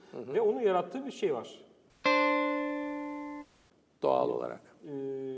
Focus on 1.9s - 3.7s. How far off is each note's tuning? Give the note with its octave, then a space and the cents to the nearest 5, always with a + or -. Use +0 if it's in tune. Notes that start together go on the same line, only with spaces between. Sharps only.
D4 +0 C5 +0